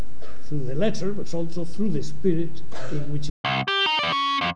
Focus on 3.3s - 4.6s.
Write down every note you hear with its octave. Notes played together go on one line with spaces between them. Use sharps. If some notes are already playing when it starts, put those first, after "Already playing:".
C2
G4
D#4 A#5
E3 D5
C#4
F2